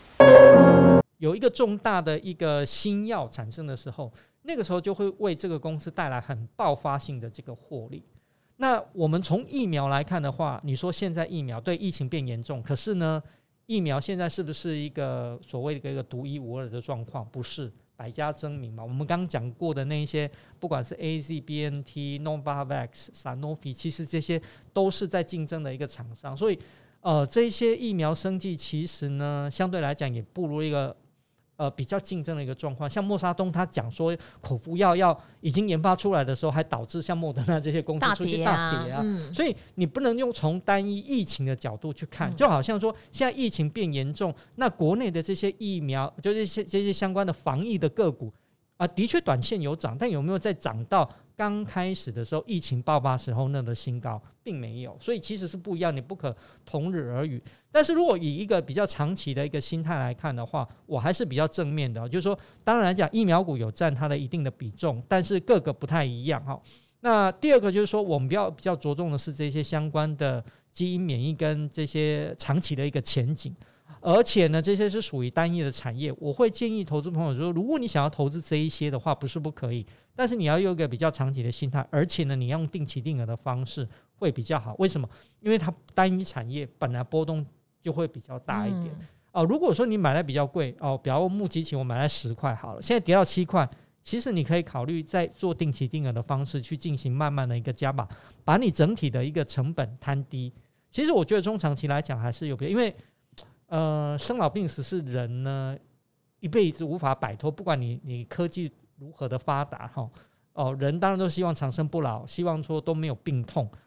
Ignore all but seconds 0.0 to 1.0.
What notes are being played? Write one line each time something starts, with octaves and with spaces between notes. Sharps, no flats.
C3 C#5
C5
C#5
F3 A#3 C#4
C3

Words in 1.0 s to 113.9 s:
有一个重大的一个新药产生的时候，那个时候就会为这个公司带来很爆发性的这个获利。那我们从疫苗来看的话，你说现在疫苗对疫情变严重，可是呢，疫苗现在是不是一个所谓的一个独一无二的状况？不是。百家争鸣嘛，我们刚刚讲过的那一些，不管是 AZ、BNT、Novavax、Sanofi，其实这些 都是在竞争的一个厂商，所以，呃，这些疫苗生计其实呢，相对来讲也不如一个。呃，比较竞争的一个状况，像莫沙东他讲说，口服药要已经研发出来的时候，还导致像莫德纳这些公司出现大跌啊，嗯、所以你不能用从单一疫情的角度去看，就好像说现在疫情变严重，那国内的这些疫苗，就这些这些相关的防疫的个股。啊，的确，短线有涨，但有没有在涨到刚开始的时候疫情爆发时候那个新高，并没有，所以其实是不一样，你不可同日而语。但是如果以一个比较长期的一个心态来看的话，我还是比较正面的，就是说，当然来讲，疫苗股有占它的一定的比重，但是各个不太一样哈。那第二个就是说，我们比较比较着重的是这些相关的基因免疫跟这些长期的一个前景。而且呢，这些是属于单一的产业。我会建议投资朋友说，如果你想要投资这一些的话，不是不可以，但是你要有一个比较长期的心态。而且呢，你要用定期定额的方式会比较好。为什么？因为它单一产业本来波动就会比较大一点。嗯、哦，如果说你买来比较贵哦，比方目击起我买来十块好了，现在跌到七块，其实你可以考虑再做定期定额的方式去进行慢慢的一个加码，把你整体的一个成本摊低。其实我觉得中长期来讲还是有别，因为。呃，生老病死是人呢一辈子无法摆脱，不管你你科技如何的发达哈，哦，人当然都希望长生不老，希望说都没有病痛。